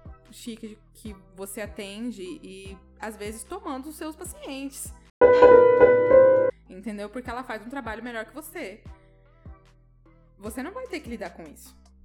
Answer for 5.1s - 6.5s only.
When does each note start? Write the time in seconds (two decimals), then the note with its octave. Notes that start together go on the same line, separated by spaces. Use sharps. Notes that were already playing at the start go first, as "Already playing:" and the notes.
5.21 B4
5.42 B4
5.51 A#4
5.80 B4
6.10 C5